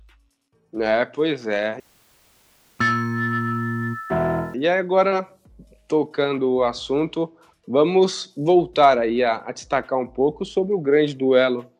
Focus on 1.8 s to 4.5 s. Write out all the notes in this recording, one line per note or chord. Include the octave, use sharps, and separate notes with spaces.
A#2 E6 A6
E1 E4 F#4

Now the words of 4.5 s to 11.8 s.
E agora, tocando o assunto, vamos voltar aí a, a destacar um pouco sobre o grande duelo